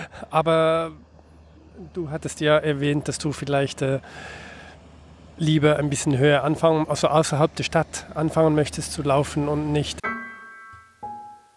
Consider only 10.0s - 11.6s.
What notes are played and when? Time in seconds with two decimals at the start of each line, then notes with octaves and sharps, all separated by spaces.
10.04 C#6 E6 G6 B6 C#7
11.03 G#5